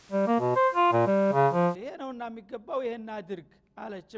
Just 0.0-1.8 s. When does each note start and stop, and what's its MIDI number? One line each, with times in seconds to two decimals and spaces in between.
0.12 0.26 55
0.27 0.36 58
0.40 0.54 47
0.56 0.68 72
0.75 0.88 65
0.92 1.02 46
1.07 1.31 55
1.33 1.48 49
1.53 1.68 53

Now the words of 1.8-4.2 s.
ይሄ ነውና የሚገባው ይሄን አድርግ አለች